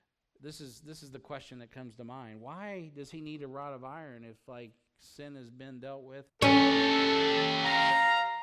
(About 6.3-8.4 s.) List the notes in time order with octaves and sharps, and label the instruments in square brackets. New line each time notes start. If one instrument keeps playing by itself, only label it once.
[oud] C#4 [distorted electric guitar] G4 C#5 [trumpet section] A4
[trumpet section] F5 A#5